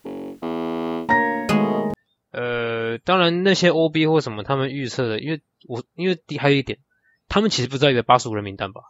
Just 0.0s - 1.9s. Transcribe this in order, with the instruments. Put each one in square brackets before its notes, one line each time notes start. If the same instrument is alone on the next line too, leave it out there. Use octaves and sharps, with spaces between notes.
[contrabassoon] F#1
E2
[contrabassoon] D2 [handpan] A#3 C#5 [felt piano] A#5 A#6
[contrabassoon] B2 [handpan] D#3 A3 [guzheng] G#3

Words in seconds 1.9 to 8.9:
呃，当然那些 OB 或什么，他们预测的，因为我因为还有一点，他们其实不知道一个八十五人名单吧？